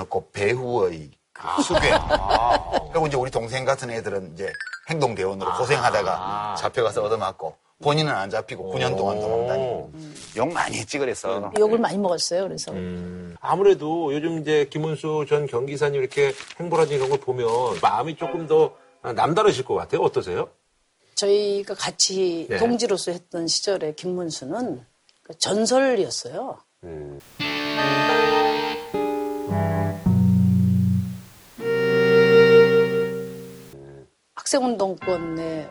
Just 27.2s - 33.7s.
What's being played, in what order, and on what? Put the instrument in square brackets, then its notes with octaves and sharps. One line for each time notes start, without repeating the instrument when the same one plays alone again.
[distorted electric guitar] A3 D4
[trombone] C#3 [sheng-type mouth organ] D#5 A5 G6
[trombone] A4 [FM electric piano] A#4 G5 A#5
[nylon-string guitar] G3 D4 G#4
[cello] G2 E3
[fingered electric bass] G2 B2 F#3
[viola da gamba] C3 F#3 A#4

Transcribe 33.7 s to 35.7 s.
학생운동권의